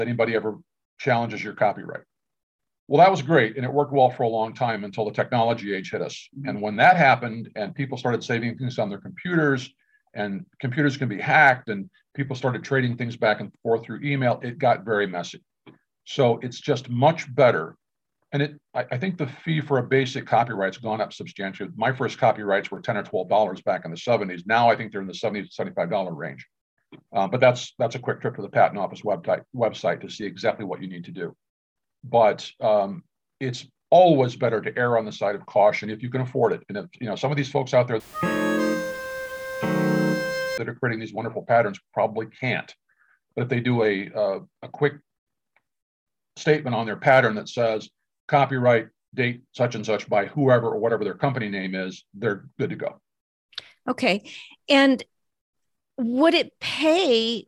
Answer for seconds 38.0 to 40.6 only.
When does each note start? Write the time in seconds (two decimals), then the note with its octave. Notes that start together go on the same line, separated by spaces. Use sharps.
38.14 D#5
38.23 F3 A3 D#4 C#5
38.58 C5
38.93 C5
39.27 C5
39.63 D#3 F#3 A3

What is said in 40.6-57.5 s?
that are creating these wonderful patterns probably can't, but if they do a uh, a quick statement on their pattern that says copyright date such and such by whoever or whatever their company name is, they're good to go. Okay, and would it pay